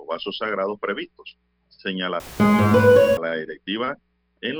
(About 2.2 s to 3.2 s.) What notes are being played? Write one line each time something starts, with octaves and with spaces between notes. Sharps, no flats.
G#3
G#2
B4
C#5